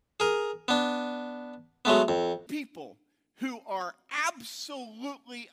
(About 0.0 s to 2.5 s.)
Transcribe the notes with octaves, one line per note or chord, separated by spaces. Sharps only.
G#4 A#4
B3 D4
F#3 G#3 A3 B3
F2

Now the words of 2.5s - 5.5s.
people who are absolutely